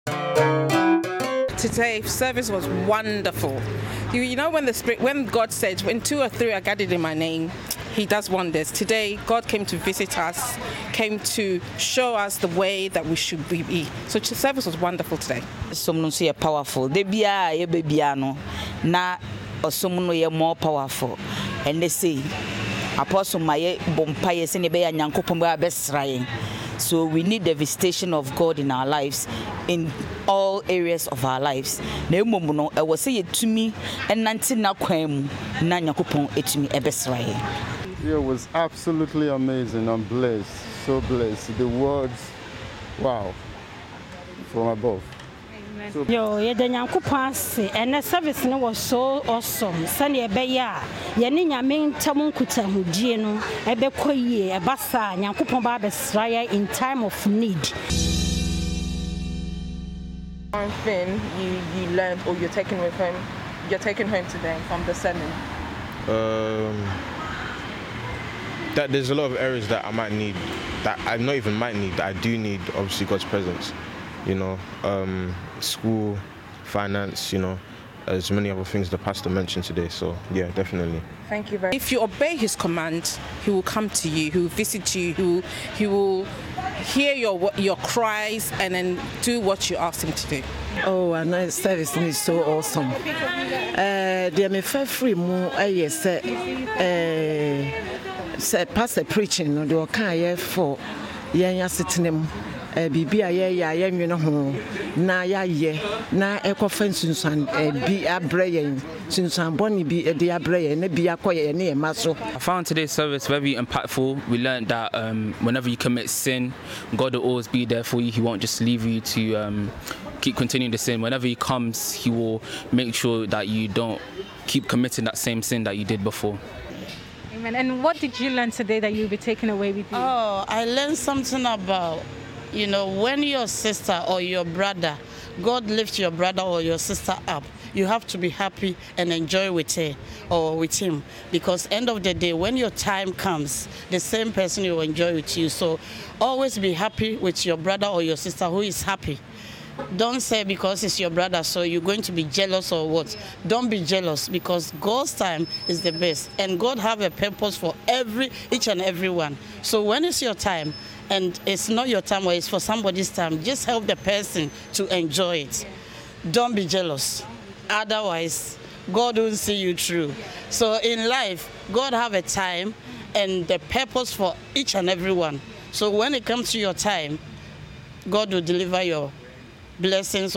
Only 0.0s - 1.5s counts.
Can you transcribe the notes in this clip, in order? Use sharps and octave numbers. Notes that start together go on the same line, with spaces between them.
D3 F3
C#3 D#4 A#4
F#3 E4 G4
F#3
C4 C#5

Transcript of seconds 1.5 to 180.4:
today service was wonderful. You, you know when the spirit, when God said, "When two or three are gathered in my name," He does wonders. Today, God came to visit us, came to show us the way that we should be. So ch- service was wonderful today. som no nso yɛ powerful They be a yɛbɛ bia no na ɔsom no yɛ more powerful and they sei apostle ma yɛ bɔ mpayɛ sɛnea ɛbɛyɛ a nyankopɔn bɛa bɛsra yɛn so we need the visitation of god in our lives in all areas of our lives na mmom no ɛwɔ sɛ yɛtumi ɛnante n'akwan mu na nyankopɔn ɛtumi ɛbɛsra yɛn it was absolutely amazing. I'm blessed, so blessed. The words, wow, from above. Yo yɛda nyankopɔn ase. Ɛnɛ service no was so awesome. Sɛnea ɛbɛyɛ a yɛne nyame ntam nkutahodie no ɛbɛkɔ yie ɛba saa. Nyankopɔn ba abɛsra yɛ in time of need. One thing you you learned or you're taking with him you're taking home today from the sermon. Um, that there's a lot of areas that I might need, that I not even might need, that I do need obviously God's presence. You know, um, school, finance, you know, as many other things the pastor mentioned today. So yeah, definitely. Thank you very much. If you obey His command, He will come to you. He will visit you. He will, he will hear your your cries and then do what you ask Him to do. Oh, and that service is so awesome. Uh, deɛ mefa firi mu ɛyɛ sɛ sɛ pastor preaching no deɛ ɔkaeɛ for yɛn asetena mu biribi a yɛyɛ a yɛnwene ho na yɛayɛ na ɛkɔfa nsunsuan uh, bi abrɛ yɛn sunsuan bi de abrɛ yɛn na bi akɔ yɛn ne yɛn ma so I found today's service very impactful. We learned that um, whenever you commit sin, God will always be there for you. He won't just leave you to um, keep continuing the sin. Whenever He comes, He will make sure that you don't keep committing that same sin that you did before. Amen. And what did you learn today that you'll be taking away with you? Oh, I learned something about, you know, when your sister or your brother, God lifts your brother or your sister up, you have to be happy and enjoy with her or with him. Because end of the day when your time comes the same person will enjoy with you. So always be happy with your brother or your sister who is happy. Don't say because it's your brother so you're going to be jealous or what. Don't be jealous because god's time is the best. And god have a purpose for every each and every one. So when it's your time and it's not your time or it's for somebody's time just help the person to enjoy it don't be jealous otherwise god won't see you through so in life god have a time and the purpose for each and every one so when it comes to your time god will deliver your blessings